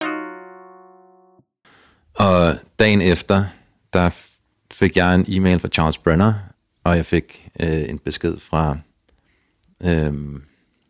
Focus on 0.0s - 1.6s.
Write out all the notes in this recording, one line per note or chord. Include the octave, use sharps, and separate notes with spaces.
F#3 D#4 F4 F#4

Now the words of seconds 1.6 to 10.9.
Og dagen efter, der fik jeg en e-mail fra Charles Brenner, og jeg fik øh, en besked fra, øh,